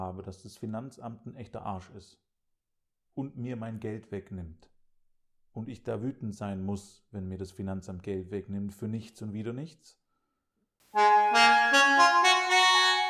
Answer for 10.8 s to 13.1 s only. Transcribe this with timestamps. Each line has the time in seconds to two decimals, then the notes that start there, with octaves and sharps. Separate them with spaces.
10.96 G#3 G#5
11.34 A#3
11.73 C#4
11.98 F4
12.24 F#4
12.49 F#4 A#5
12.75 G#5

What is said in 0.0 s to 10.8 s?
habe, dass das Finanzamt ein echter Arsch ist und mir mein Geld wegnimmt und ich da wütend sein muss, wenn mir das Finanzamt Geld wegnimmt für nichts und wieder nichts,